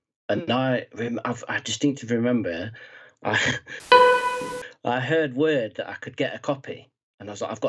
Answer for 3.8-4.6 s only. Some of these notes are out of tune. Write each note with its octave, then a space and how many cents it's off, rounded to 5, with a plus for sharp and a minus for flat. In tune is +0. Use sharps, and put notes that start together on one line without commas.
B4 +10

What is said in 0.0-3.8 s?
and I I've, I distinctively remember I